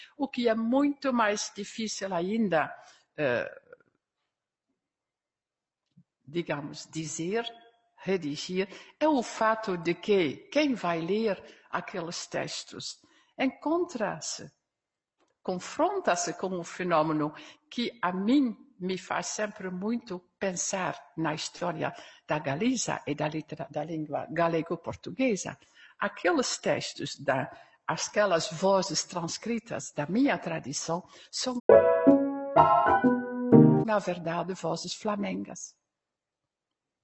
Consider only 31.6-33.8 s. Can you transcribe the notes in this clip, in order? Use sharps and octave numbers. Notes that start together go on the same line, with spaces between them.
B4 C#5 E5
C#4
E5 F5 G#5 A#5 C6 E6
G5 B5 F#6
B3
C3 D#3 A#3